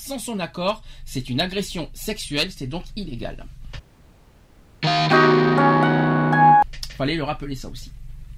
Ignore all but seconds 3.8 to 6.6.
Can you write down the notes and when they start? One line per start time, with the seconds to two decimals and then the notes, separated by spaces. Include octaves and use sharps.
4.84 D#3 F5
5.10 D#3 B3 D#4 F#4 G4
5.58 C#4
5.83 F#5
6.32 G#5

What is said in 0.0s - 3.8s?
sans son accord, c'est une agression sexuelle, c'est donc illégal.